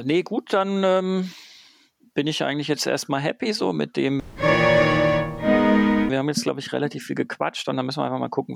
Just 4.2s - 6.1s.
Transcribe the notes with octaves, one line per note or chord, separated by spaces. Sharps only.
A#2 D#3 E3 C#5 D5
G#3 B3 D#4 A#4